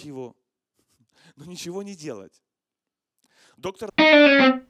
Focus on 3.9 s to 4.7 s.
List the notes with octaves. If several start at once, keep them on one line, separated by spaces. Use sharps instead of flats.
D#4
D4
C#4
C4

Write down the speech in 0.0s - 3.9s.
его, но ничего не делать. Доктор